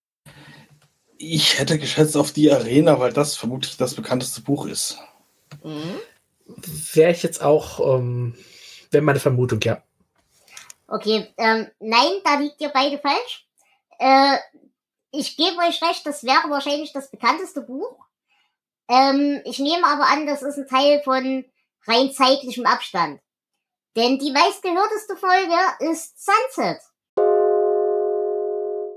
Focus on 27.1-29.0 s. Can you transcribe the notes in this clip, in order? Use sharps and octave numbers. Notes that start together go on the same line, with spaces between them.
F#4 G#4 C5 D#5 F5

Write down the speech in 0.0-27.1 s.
Ich hätte geschätzt auf die Arena, weil das vermutlich das bekannteste Buch ist. Mhm. Wäre ich jetzt auch, ähm, wäre meine Vermutung, ja. Okay, ähm, nein, da liegt ihr beide falsch. Äh, ich gebe euch recht, das wäre wahrscheinlich das bekannteste Buch. Ähm, ich nehme aber an, das ist ein Teil von rein zeitlichem Abstand. Denn die meistgehörteste Folge ist Sunset.